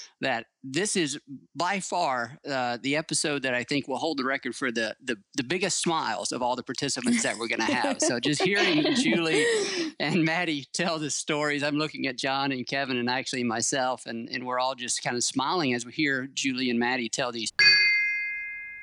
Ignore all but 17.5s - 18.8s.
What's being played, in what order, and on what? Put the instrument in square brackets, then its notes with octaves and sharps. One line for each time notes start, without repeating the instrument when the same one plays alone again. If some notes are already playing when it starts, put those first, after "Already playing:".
[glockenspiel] G#6 C7 D#7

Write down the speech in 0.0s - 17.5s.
that this is by far uh, the episode that I think will hold the record for the, the, the biggest smiles of all the participants that we're going to have. so just hearing Julie and Maddie tell the stories, I'm looking at John and Kevin and actually myself, and, and we're all just kind of smiling as we hear Julie and Maddie tell these